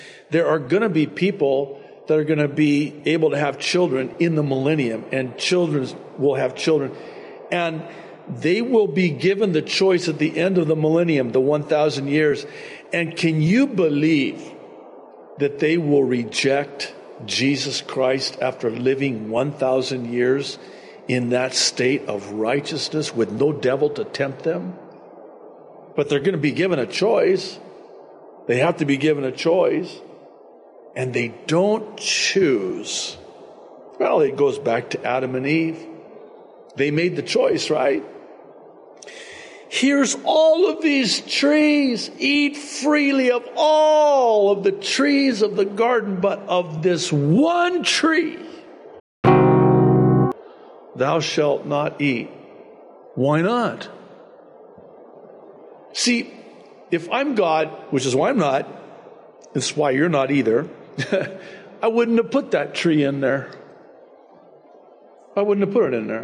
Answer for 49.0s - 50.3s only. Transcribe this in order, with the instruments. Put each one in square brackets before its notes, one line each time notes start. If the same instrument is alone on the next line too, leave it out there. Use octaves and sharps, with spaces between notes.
[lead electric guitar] C2 D#3 [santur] C4 F#4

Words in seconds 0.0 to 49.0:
there are going to be people that are going to be able to have children in the millennium, and children will have children. And they will be given the choice at the end of the millennium, the 1,000 years. And can you believe that they will reject Jesus Christ after living 1,000 years in that state of righteousness with no devil to tempt them? But they're going to be given a choice. They have to be given a choice. And they don't choose. Well, it goes back to Adam and Eve. They made the choice, right? Here's all of these trees. Eat freely of all of the trees of the garden, but of this one tree